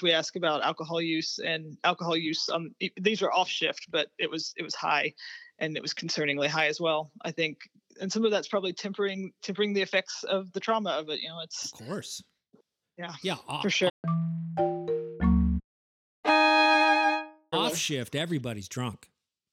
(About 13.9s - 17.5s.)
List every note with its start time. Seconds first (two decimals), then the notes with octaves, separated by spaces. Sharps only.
14.04 E3 D6
14.57 F4 D5 G5
14.88 A#4
15.20 D2 F#3 A#3 C#6
16.25 D#4 G#5